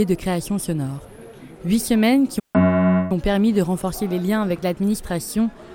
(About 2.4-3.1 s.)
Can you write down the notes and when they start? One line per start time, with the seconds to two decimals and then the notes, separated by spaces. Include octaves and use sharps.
2.55 F#2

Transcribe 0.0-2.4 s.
de création sonore. Huit semaines qui